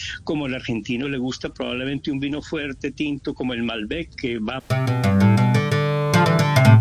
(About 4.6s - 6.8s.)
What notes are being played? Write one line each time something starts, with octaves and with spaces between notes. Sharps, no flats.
C3
B2
G2
A2
B2
D3
D3
F3
E3
D3
C3
A2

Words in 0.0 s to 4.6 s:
como al argentino le gusta probablemente un vino fuerte, tinto, como el Malbec, que va